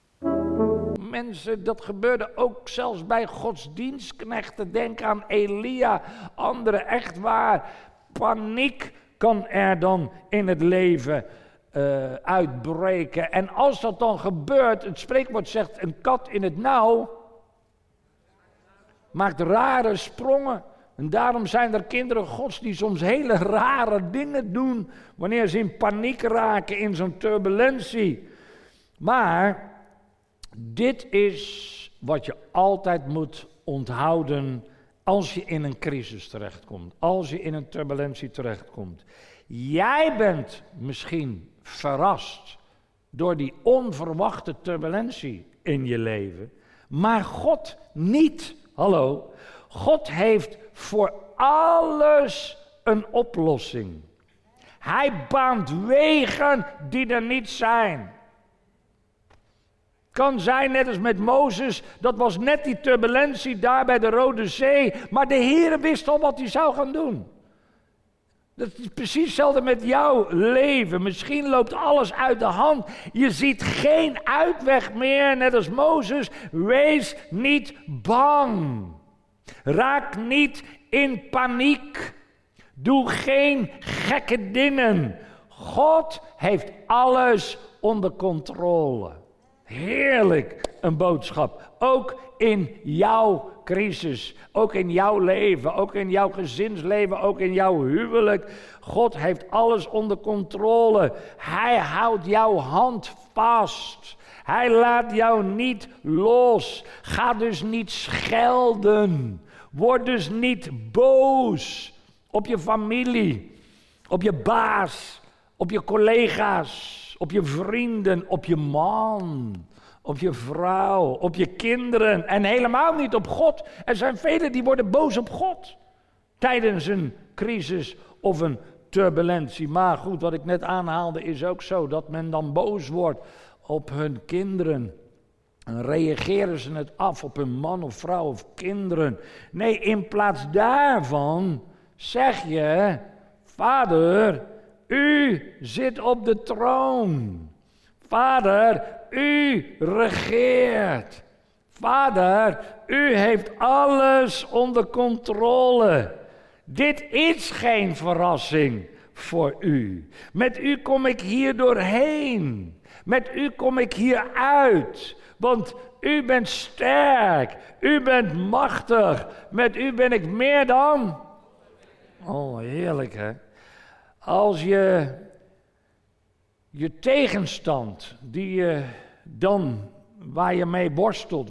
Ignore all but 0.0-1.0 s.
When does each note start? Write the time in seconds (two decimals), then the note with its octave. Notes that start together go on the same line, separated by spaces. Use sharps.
0.24 E2 B2 G3 C#4 E4
0.56 A3